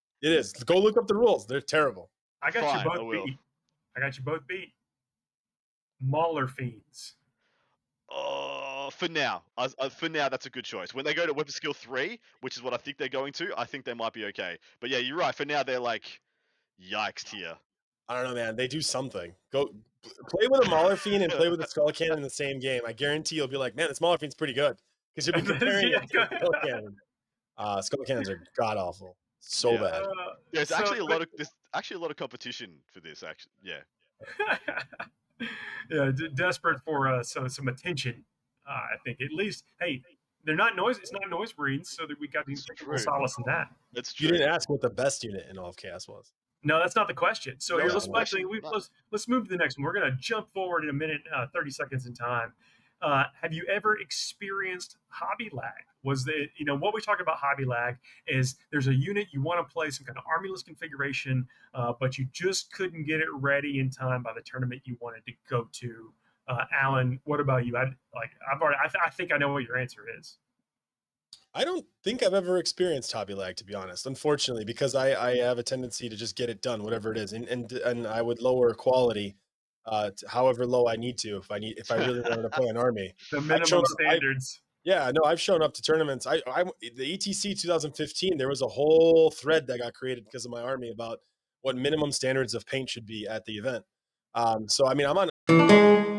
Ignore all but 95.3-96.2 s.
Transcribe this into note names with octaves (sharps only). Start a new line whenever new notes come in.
E3
D4
G#3